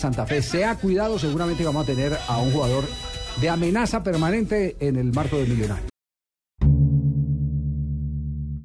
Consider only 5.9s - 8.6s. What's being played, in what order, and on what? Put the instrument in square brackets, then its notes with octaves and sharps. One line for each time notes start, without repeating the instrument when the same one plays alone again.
[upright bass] D2 C#3